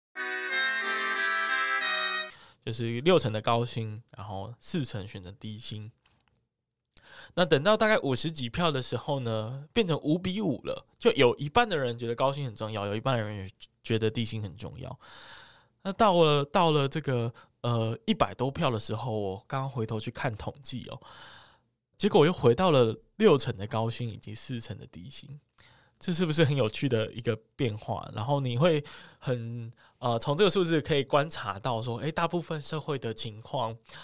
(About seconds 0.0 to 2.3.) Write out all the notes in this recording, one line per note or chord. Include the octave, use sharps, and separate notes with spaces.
B3 D#4 F#4
A3 C4 F#4 C5
A3 C4 D#4 G4
A3 E4 G4
C4 E4 G4 C5
G3 C4 F#4 D#5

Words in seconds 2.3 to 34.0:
就是六成的高薪，然后四成选择低薪。那等到大概五十几票的时候呢，变成五比五了，就有一半的人觉得高薪很重要，有一半的人也觉得低薪很重要。那到了到了这个呃一百多票的时候，我刚刚回头去看统计哦，结果又回到了六成的高薪以及四成的低薪，这是不是很有趣的一个变化？然后你会很呃从这个数字可以观察到说，诶，大部分社会的情况。